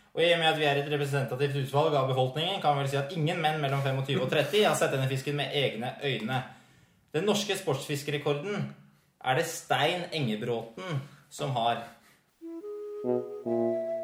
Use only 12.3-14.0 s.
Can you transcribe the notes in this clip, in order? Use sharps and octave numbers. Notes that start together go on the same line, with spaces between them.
E4
G#4
B2
A#2 E5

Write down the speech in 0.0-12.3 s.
Og i og med at vi er et representativt utvalg av befolkningen, kan vi vel si at ingen menn mellom 25 og 30 har sett denne fisken med egne øyne. Den norske sportsfiskerekorden er det Stein Engebråten som har.